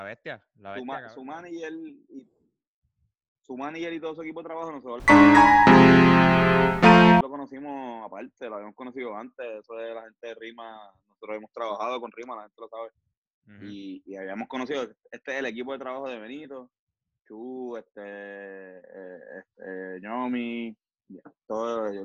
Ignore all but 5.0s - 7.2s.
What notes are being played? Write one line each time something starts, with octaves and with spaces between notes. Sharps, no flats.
G#2 D4 A#5 C#6 B6
G#5 A#5 B5 G#6 A#6
C3 F3 G#3
F3 A3 F5 A#5 G6 D#7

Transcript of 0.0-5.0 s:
bestia, la su, ma- su manager y su manager y todo su equipo de trabajo, nosotros